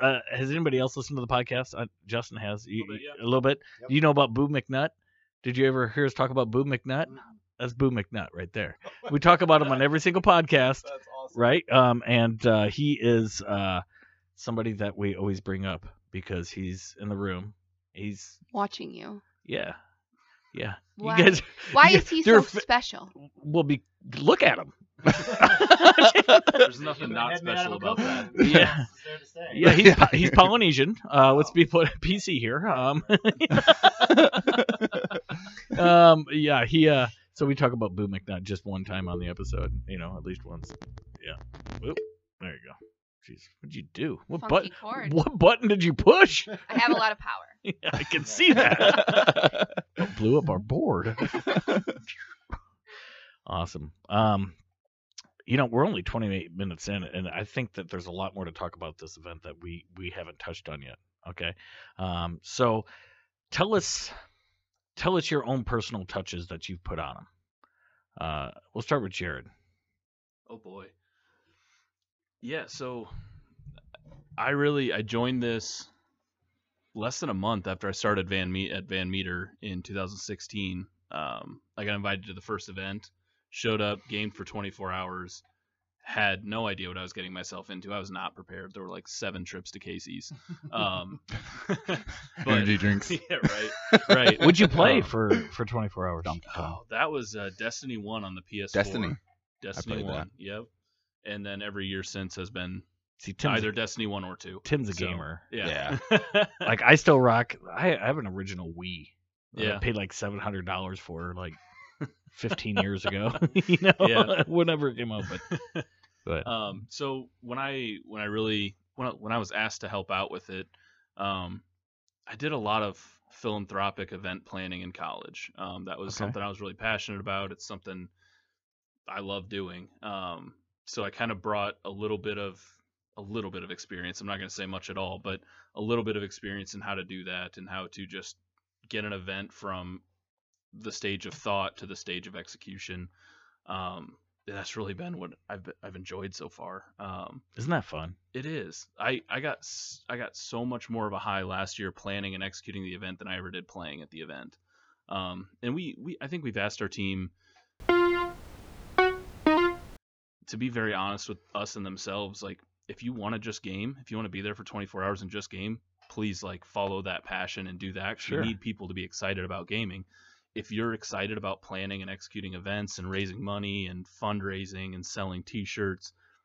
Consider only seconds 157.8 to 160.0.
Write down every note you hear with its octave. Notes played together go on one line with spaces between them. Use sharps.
F4
F#4
D#4
F4